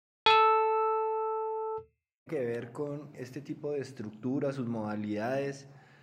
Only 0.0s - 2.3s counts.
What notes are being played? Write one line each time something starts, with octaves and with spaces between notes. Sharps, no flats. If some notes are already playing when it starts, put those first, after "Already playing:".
A4 E6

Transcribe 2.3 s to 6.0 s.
que ver con este tipo de estructuras, sus modalidades,